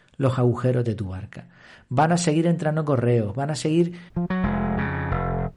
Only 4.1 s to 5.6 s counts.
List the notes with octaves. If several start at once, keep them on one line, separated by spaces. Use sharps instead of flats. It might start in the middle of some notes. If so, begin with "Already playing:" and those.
F3
F#3
F1 G#3
F2 C#3
F1